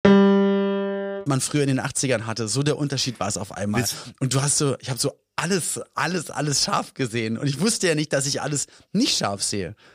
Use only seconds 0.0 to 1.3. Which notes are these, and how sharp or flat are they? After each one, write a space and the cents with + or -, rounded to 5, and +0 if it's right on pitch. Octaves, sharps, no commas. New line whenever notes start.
G3 +15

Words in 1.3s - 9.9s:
man früher in den 80ern hatte. So der Unterschied war es auf einmal. Und du hast so, ich habe so alles, alles, alles scharf gesehen. Und ich wusste ja nicht, dass ich alles nicht scharf sehe.